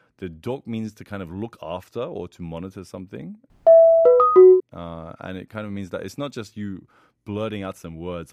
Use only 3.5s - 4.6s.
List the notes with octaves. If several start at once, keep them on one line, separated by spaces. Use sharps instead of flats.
E5
B4
D#6
F#4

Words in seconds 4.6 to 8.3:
Uh, and it kind of means that it's not just you blurting out some words.